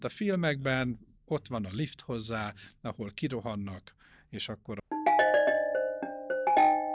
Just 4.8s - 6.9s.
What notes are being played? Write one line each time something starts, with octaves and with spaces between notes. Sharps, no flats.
D#4
F5 G#5
C5 D#5
D5
D4 D#5
C5
D4
C5
G#5
D#4 D#5 G5